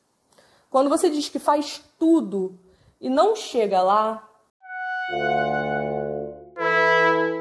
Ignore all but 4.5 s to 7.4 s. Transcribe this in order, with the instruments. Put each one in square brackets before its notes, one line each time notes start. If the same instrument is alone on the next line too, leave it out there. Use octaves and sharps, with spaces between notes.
[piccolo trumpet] F#5
[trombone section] D2 F4
[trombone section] E3 A4 B4 [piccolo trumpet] E4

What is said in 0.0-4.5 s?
Quando você diz que faz tudo e não chega lá,